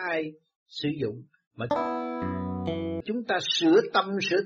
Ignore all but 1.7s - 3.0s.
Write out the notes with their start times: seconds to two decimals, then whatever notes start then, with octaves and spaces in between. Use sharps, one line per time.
1.71 D4
1.76 B3 E4
2.22 F#2
2.67 E3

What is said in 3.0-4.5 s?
chúng ta sửa tâm sửa